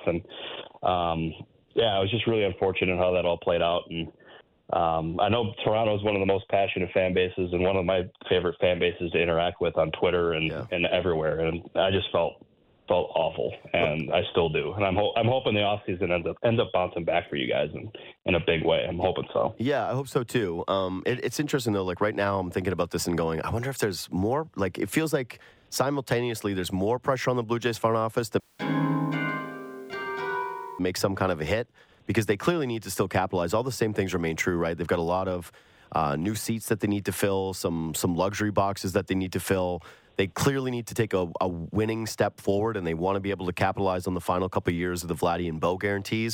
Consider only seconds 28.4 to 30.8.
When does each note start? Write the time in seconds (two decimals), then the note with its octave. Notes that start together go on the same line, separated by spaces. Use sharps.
28.59 D#3 E3 G#3 A3 C4 C#4
29.11 C5 D5 D#5 F5 F#5
29.28 G4
29.90 G4 A#4 F5
30.17 F#4 A#4 B4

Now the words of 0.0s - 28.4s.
and um, yeah, it was just really unfortunate how that all played out. And um, I know Toronto is one of the most passionate fan bases and one of my favorite fan bases to interact with on Twitter and yeah. and everywhere, and I just felt felt awful, and I still do. And I'm ho- I'm hoping the off season ends up ends up bouncing back for you guys in, in a big way. I'm hoping so. Yeah, I hope so too. Um, it, it's interesting though. Like right now, I'm thinking about this and going, I wonder if there's more. Like it feels like simultaneously there's more pressure on the Blue Jays front office to